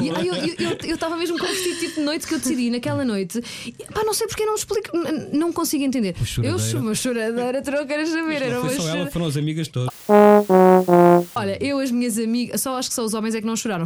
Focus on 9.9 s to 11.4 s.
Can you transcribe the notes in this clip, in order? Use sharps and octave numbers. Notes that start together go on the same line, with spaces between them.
G#3
F#3
F3